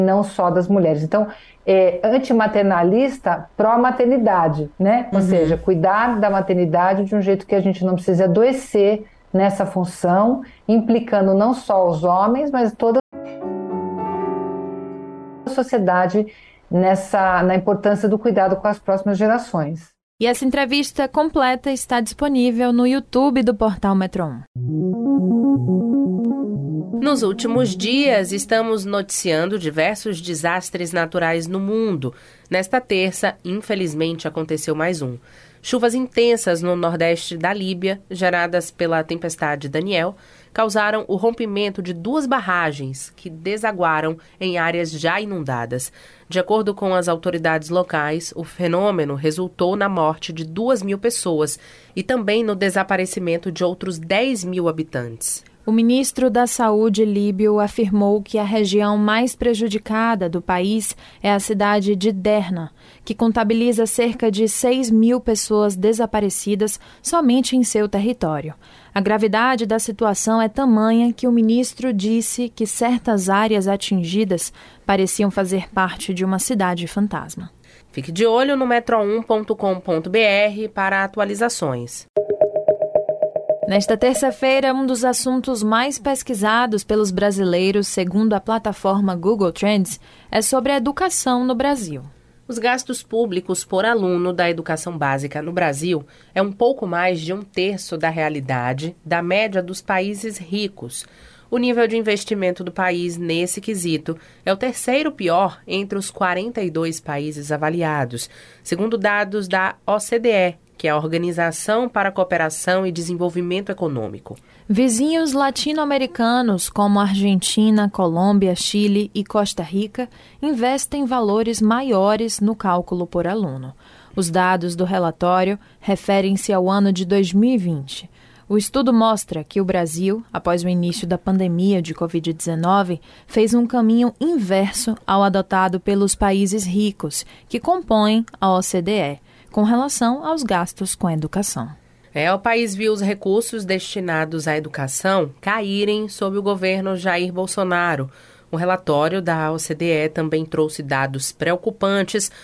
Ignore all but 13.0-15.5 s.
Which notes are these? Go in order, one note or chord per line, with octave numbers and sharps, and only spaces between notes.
C#3 C#4 E4
G3 D4 F#4
F#2 F#4 A4
E3 A4
G4
F#4
E4 G4
C#3